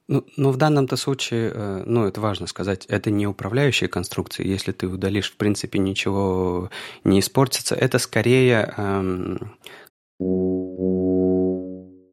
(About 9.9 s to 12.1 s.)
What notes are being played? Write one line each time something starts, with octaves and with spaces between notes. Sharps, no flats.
F#2
F#2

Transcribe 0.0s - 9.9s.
Ну, ну в данном-то случае, э, ну, это важно сказать, это не управляющие конструкции. Если ты удалишь, в принципе, ничего не испортится. Это скорее эм,